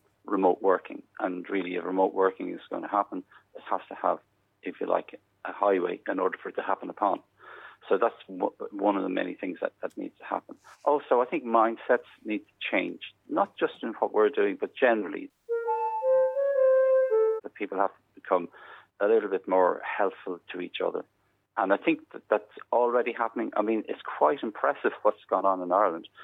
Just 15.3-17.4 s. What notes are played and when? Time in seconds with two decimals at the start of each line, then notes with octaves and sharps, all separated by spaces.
15.49 A#4
15.67 A5
16.02 C5
16.35 C#5
16.54 C5
17.10 A4